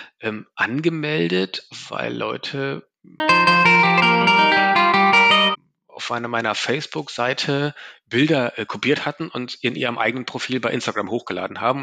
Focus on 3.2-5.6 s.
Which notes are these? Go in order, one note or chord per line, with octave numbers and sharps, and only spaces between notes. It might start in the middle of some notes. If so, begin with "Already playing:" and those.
Already playing: D#4
F3 C5
F3 C5
F3 A#4
F3 G4
C5
A#3 A#4
G3
A#4
D#4
G3 G4
G3 F4
G3 G4
G3 A#4
G3 D#5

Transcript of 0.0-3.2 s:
ähm, angemeldet, weil Leute